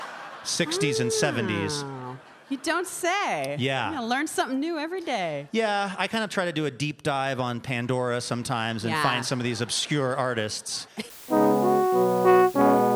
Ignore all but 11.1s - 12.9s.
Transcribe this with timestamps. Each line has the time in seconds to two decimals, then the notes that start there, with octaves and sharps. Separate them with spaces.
11.29 C#3 G#3 B3 D#4
11.60 F#4
11.91 B2 F#3 B3
12.23 F#4
12.54 B2 G#3 B3 C#4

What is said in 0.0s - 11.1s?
60s and 70s. You don't say. Yeah. You learn something new every day. Yeah, I kind of try to do a deep dive on Pandora sometimes and Yeah. find some of these obscure artists.